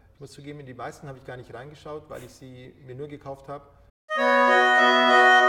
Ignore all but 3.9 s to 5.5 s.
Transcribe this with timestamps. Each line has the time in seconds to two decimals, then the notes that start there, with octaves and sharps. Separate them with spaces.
4.10 D#5
4.17 B3 C#5
4.47 F#4 D#5
4.77 B3 E5
5.08 F#4 D#5